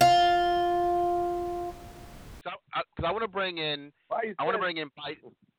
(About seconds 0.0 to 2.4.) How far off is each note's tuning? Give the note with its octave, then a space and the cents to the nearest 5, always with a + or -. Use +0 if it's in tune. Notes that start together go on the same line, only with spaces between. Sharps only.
F4 +5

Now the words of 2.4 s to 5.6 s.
Because I, I, want to bring in I want to bring in Bison.